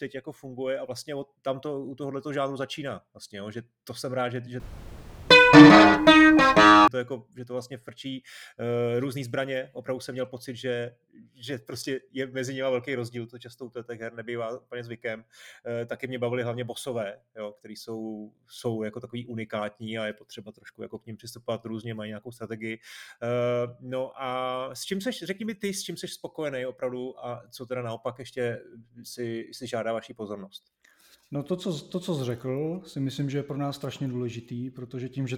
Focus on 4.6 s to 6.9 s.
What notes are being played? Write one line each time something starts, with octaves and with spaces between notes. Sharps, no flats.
B4
C#3
G2
D#4
C4
G#2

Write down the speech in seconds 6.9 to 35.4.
to, jako, že to vlastně frčí uh, různý zbraně. Opravdu jsem měl pocit, že, že prostě je mezi nimi velký rozdíl, to často u těch her nebývá úplně zvykem. Uh, taky mě bavili hlavně bosové, jo, který jsou, jsou jako takový unikátní a je potřeba trošku jako k ním přistupovat různě, mají nějakou strategii. Uh, no a s čím seš, řekni mi ty, s čím jsi spokojený opravdu a co teda naopak ještě si, si žádá vaší pozornost? No to co, to, co jsi řekl, si myslím, že je pro nás strašně důležitý, protože tím, že